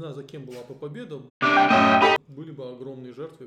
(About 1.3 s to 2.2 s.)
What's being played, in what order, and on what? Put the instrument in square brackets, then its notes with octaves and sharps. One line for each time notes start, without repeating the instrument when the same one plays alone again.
[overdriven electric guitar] C3 D4 [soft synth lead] D6
[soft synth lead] G5
[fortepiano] F#2 A2 [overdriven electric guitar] D#5 E5
[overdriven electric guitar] D#4 [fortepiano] G4 A4 G5 [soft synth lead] B5